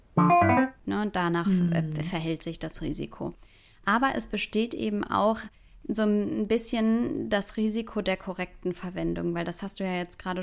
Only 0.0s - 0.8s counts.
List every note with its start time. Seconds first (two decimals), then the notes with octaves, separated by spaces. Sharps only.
0.17 D3 F3
0.30 F4
0.41 G2 E4
0.49 B3
0.57 C4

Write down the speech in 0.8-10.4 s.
Ne? Danach mhm. verhält sich das Risiko. Aber es besteht eben auch so ein bisschen das Risiko der korrekten Verwendung, weil das hast du ja jetzt gerade